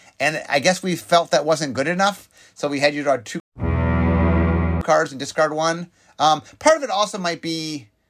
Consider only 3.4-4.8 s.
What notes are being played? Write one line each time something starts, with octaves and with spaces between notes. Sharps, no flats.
B1 E2